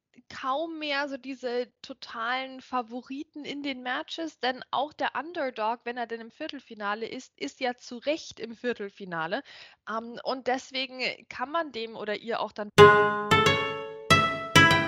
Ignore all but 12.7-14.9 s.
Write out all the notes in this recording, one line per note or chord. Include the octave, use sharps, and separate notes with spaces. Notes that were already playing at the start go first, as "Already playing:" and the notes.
G#3
A4
C#5
E5
E4
G5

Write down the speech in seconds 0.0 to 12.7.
kaum mehr so diese totalen Favoriten in den Matches, denn auch der Underdog, wenn er denn im Viertelfinale ist, ist ja zu Recht im Viertelfinale. Ähm, und deswegen kann man dem oder ihr auch dann